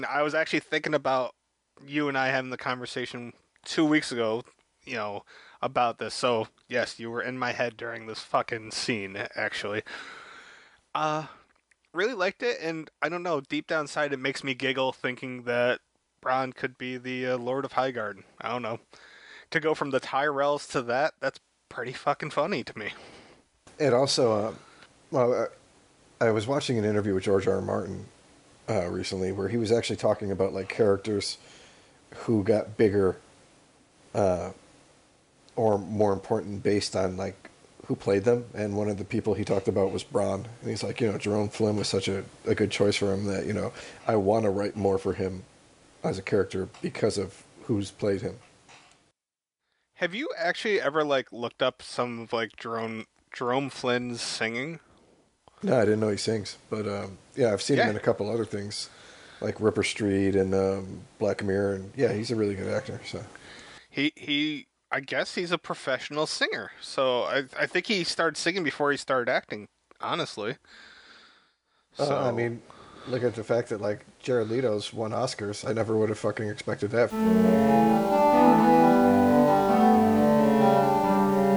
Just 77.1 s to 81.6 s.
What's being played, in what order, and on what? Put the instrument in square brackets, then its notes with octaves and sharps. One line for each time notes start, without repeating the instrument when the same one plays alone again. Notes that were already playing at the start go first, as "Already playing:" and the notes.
Already playing: [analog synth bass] A3
[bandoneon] F#2
C#3
E3
G3
D4
[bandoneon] E3 [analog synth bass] B3
[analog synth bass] A3
[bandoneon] E3 [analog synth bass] B3
[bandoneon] G3
G2
D3
G3
[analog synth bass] A3 [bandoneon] B3
[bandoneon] G2
D3
C#3
G3
D4
[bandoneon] C#3 [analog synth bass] G3
[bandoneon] C#3